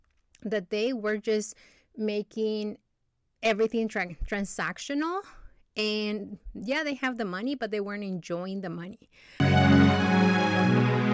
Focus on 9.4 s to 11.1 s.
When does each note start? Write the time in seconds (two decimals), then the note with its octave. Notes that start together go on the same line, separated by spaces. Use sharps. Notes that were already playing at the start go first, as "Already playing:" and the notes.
Already playing: F#2 C#3 G#3 F#5
9.90 G#2 F#3 G#5
10.60 B2 G#3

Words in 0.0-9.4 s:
that they were just making everything tra- transactional and yeah, they have the money, but they weren't enjoying the money.